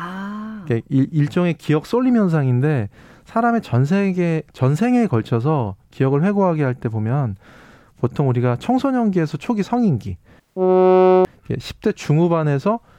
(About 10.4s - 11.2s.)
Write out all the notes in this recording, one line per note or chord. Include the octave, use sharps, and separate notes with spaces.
F#3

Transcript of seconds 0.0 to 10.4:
아. 일 종의 기억 쏠림 현상인데 사람의 전생에 전생에 걸쳐서 기억을 회고하게 할 때 보면 보통 우리가 청소년기에서 초기 성인기,